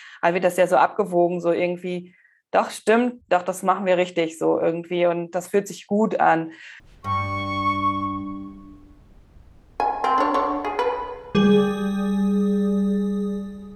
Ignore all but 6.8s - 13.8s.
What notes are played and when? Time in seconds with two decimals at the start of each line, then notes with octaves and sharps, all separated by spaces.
7.04 G2 C#6
9.80 G#5
10.04 C4
10.18 D4 C#5
10.34 D3 C#5
10.65 G#4
10.79 B4
11.35 G3 G#4